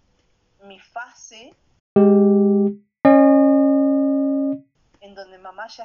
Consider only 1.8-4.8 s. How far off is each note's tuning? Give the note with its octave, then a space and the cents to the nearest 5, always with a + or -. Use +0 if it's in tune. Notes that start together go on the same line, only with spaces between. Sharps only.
G#3 -10 G4 +0
C#4 -20 D#5 -40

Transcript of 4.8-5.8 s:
en donde mamá ya